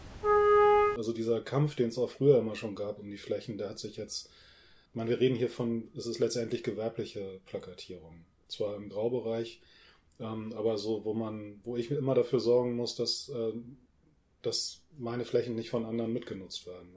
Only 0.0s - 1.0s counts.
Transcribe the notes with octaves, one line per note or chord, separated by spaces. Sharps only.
G#4